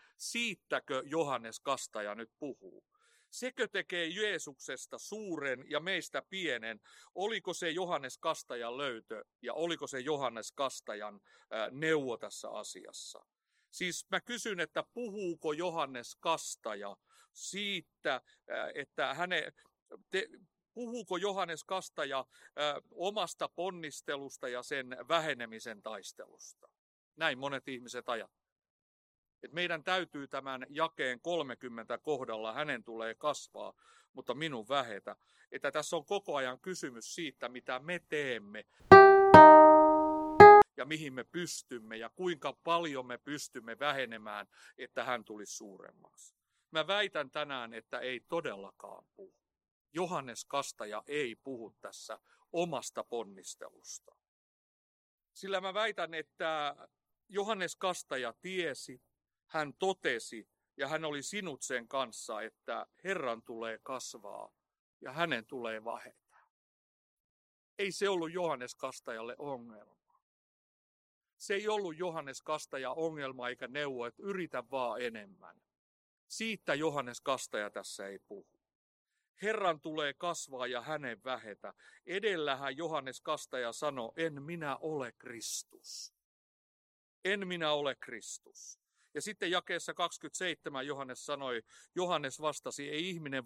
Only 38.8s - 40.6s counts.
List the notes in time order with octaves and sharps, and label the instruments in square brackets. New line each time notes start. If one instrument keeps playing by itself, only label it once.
[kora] G4
D#4
G#4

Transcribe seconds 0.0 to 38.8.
Siitäkö Johannes Kastaja nyt puhuu? Sekö tekee Jeesuksesta suuren ja meistä pienen? Oliko se Johannes Kastajan löytö ja oliko se Johannes Kastajan neuvo tässä asiassa? Siis mä kysyn, että puhuuko Johannes Kastaja siitä, että hänen, te, puhuuko Johannes Kastaja ö, omasta ponnistelusta ja sen vähenemisen taistelusta? Näin monet ihmiset ajattelevat. Et meidän täytyy tämän jakeen 30 kohdalla, hänen tulee kasvaa, mutta minun vähetä. Että tässä on koko ajan kysymys siitä, mitä me teemme